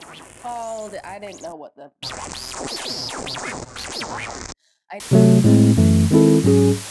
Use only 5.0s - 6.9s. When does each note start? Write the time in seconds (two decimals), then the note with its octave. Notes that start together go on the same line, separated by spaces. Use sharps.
5.11 C3 F#3 A3
5.44 A2 G#3 C4
5.77 F#2 E3 A3
6.11 D#3 G#3 C4 E4 A4
6.44 G#2 F#3 C#4 G#4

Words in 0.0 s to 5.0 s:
called, I didn't know what the. I